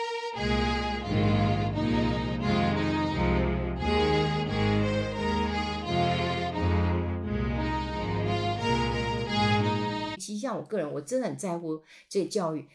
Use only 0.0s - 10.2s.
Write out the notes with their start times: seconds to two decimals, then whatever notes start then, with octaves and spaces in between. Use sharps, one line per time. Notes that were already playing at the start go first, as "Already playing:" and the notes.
Already playing: A#4
0.36 C2 A#2 G#3 G#4
1.06 A#1 G#2 D#3 G#3 F4
1.74 C2 A#2 F3 G#3 D#4
2.42 F2 C3 D#3 G#3 F4
2.76 D#4
3.11 C2 C3 F3 G#3
3.79 D#2 D#3 G#3 G#4
4.48 G#1 G#2 D#3 G#3 G#4
4.82 C5
5.16 D#2 D#3 G#3 A#4
5.51 G#4
5.86 F2 C3 F3 G#3 F4
6.53 F2 F3 G#3 D#4
7.22 C2 A#2 G#3
7.57 D#4
7.91 G#1 G#2 F3 G#3
8.26 F4
8.59 C2 A#2 G#3 A#4
8.94 A#4
9.28 A#1 G#2 G#3 G#4
9.62 D#4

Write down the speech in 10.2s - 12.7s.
其实像我个人，我真的很在乎这教育。